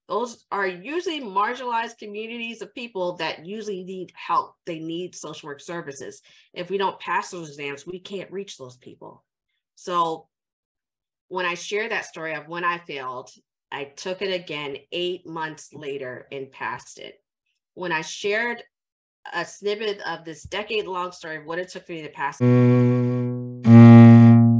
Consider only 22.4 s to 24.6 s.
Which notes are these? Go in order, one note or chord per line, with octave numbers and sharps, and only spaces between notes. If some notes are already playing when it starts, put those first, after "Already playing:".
Already playing: B2
A#2